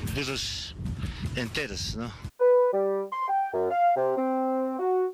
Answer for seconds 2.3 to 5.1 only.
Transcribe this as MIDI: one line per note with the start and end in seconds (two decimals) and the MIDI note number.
2.40 2.72 71
2.73 3.03 55
3.12 3.26 84
3.28 3.51 79
3.53 3.67 42
3.71 3.94 77
3.96 4.16 48
4.17 4.75 60
4.79 5.06 66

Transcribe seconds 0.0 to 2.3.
burros enteros, ¿no?